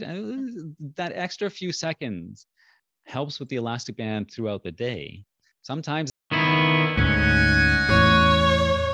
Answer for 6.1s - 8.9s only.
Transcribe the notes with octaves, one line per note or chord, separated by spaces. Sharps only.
D#3 B3 E4
D2 G#2 C#4 D#5 F#5 G#5
E2 A2 C#5